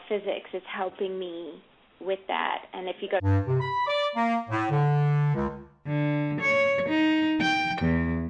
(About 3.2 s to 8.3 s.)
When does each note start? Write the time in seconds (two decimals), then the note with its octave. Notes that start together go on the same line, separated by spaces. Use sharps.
3.23 G2
3.47 C3
3.60 B5
3.87 D5
4.16 A#3
4.49 A2
4.71 D3
5.35 C#2
5.87 D3
6.41 C#5
6.89 D#4
7.41 G5
7.82 E2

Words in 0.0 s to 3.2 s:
physics is helping me with that. And if you go